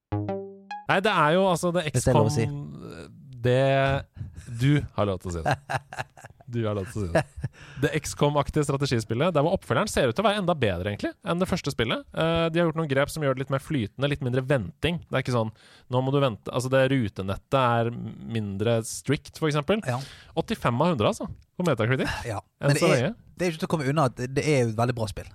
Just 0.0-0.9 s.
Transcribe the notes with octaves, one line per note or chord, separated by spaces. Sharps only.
G#2
G3
G#5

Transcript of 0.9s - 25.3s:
Nei, det er jo altså det Hvis det er lov å XCOM Det Du har lov til å si det. Du har lov til å si det. Det XCOM-aktige strategispillet, der hvor oppfølgeren ser ut til å være enda bedre egentlig enn det første spillet. Eh, de har gjort noen grep som gjør det litt mer flytende, litt mindre venting. Det er ikke sånn Nå må du vente Altså, det rutenettet er mindre strict, f.eks. Ja. 85 av 100, altså, på Metacritic. ja. Men det er, det er ikke til å komme unna at det- det er jo et veldig bra spill.